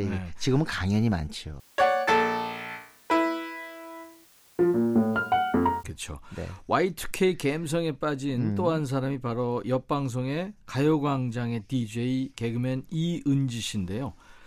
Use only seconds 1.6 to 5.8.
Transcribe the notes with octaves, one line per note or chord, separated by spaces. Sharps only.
C#5 D5 F#5
A#1 A4 A5
E4 B4
F3
A#2
A2
F6
F#5
F2
A#5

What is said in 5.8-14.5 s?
그렇죠. 네. Y2K 감성에 빠진 음. 또한 사람이 바로 옆 방송의 가요광장의 DJ 개그맨 이은지 씨인데요.